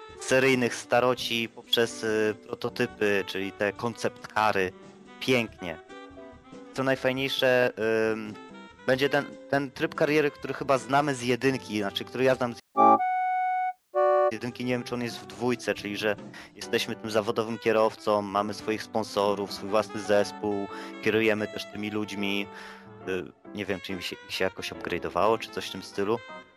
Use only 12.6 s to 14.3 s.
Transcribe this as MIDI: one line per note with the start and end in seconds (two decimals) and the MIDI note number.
12.78 12.94 45
12.78 12.94 57
12.78 12.94 61
12.78 12.94 67
12.78 12.94 86
12.99 13.69 78
13.96 14.28 66
13.96 14.28 74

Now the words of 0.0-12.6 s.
seryjnych staroci poprzez e, prototypy, czyli te koncept kary. Pięknie. Co najfajniejsze, ym, będzie ten, ten tryb kariery, który chyba znamy z jedynki, znaczy który ja znam z